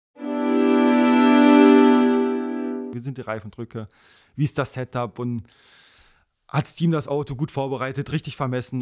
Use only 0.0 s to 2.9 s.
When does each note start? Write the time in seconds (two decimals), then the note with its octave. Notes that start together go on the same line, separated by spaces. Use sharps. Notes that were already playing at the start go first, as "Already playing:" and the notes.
0.18 B3 D4 E4 G4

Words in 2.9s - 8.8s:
Wie sind die Reifendrücke? Wie ist das Setup? Und hat das Team das Auto gut vorbereitet, richtig vermessen?